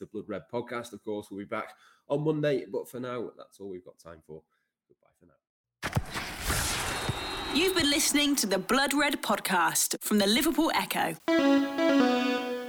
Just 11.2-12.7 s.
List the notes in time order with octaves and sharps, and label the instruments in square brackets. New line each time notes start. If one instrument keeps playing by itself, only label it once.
[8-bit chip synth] E4
C#4
E4
C#4
B3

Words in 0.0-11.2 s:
The Blood Red podcast, of course, will be back on Monday. But for now, that's all we've got time for. Goodbye for now. You've been listening to the Blood Red podcast from the Liverpool Echo.